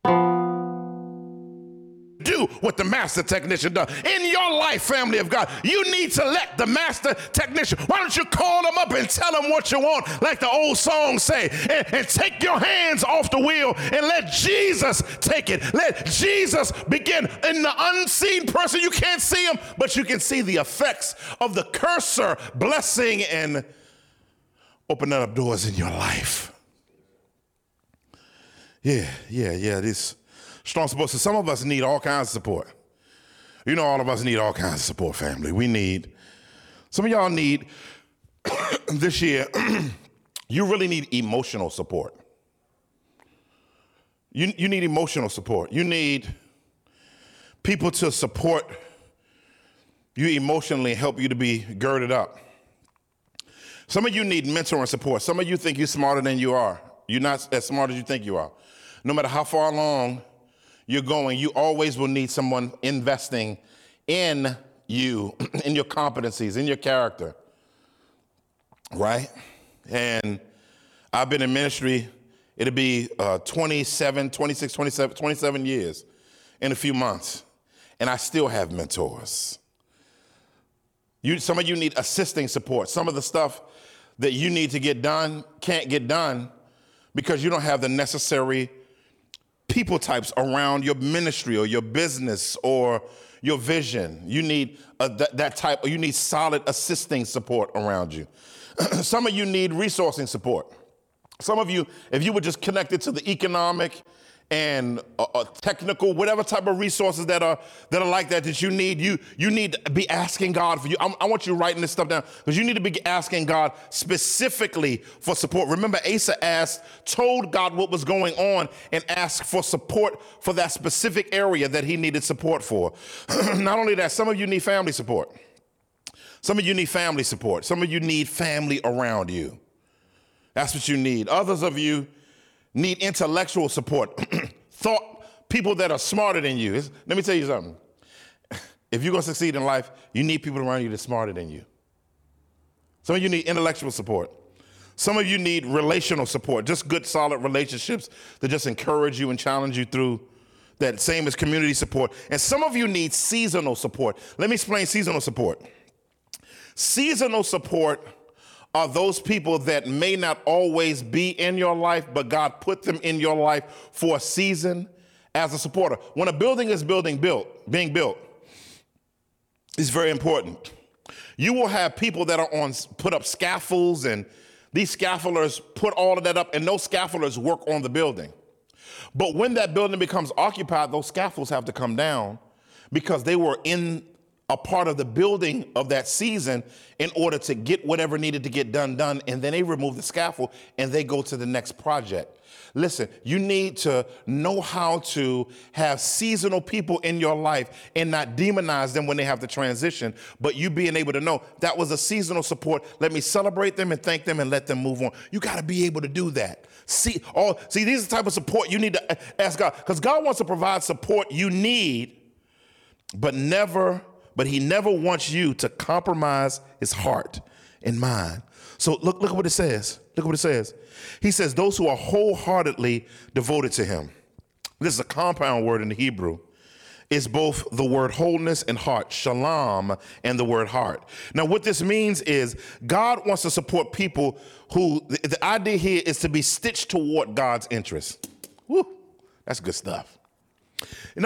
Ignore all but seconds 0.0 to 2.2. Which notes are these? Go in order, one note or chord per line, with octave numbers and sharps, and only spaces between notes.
F3 B3